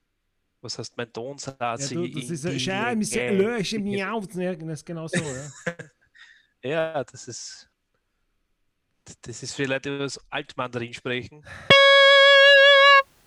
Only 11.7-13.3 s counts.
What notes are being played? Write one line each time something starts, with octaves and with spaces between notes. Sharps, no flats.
C#5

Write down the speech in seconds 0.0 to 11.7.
Was heißt mein Ton? Ja, du, das ist ein Scheiße, ist ein Lösch, miau, ja, das ist genau so, ja. Ja, das ist. Das ist die das Altmandarin sprechen.